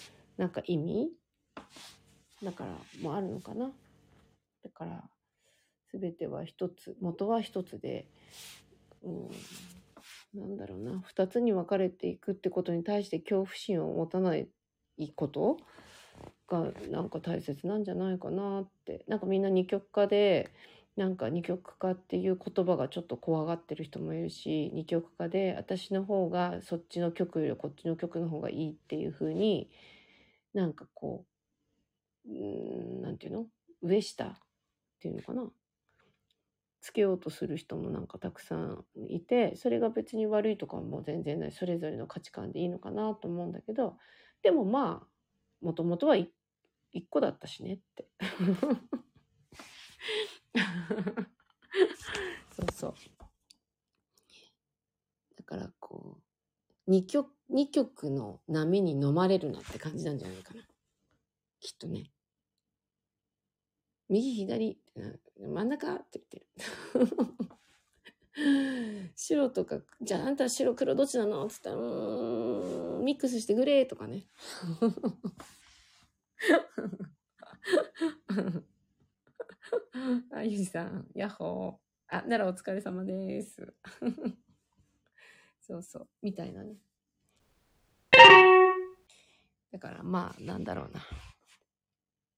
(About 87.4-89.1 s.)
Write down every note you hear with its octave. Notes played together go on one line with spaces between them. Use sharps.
C5
A#5
G4
F#4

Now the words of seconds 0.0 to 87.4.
なんか意味？だからもあるのかな？だから全ては一つ元は一つで、うん、なんだろうな、二つに分かれていくってことに対して恐怖心を持たないこと？がなんか大切なんじゃないかなって。なんかみんな二極化で、なんか二極化っていう言葉がちょっと怖がってる人もいるし、二極化で私の方がそっちの曲よりこっちの曲の方がいいっていう風に、なんかこう、うん、なんていうの？上下っていうのかな？つけようとする人もなんかたくさんいて、それが別に悪いとかも全然ない。それぞれの価値観でいいのかなと思うんだけど、でもまあ、もともとは一個だったしねって。そうそう。だからこう、二曲、二曲の波に飲まれるなって感じなんじゃないかな。きっとね。右左、真ん中って言ってる。白とか、じゃああんた白黒どっちなのって言ったら、うーん、ミックスしてグレーとかね。あ、ゆじさん、ヤッホー。あ、ならお疲れ様です。そうそう、みたいなね。